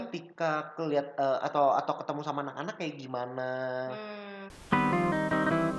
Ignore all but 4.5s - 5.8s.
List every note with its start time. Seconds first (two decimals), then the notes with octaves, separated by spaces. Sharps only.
4.72 D#3 G3 B3 C4 B4
4.92 F3 F4
5.12 D#4
5.31 D#3 G3 C4 D#4
5.46 D#4
5.51 E3 E4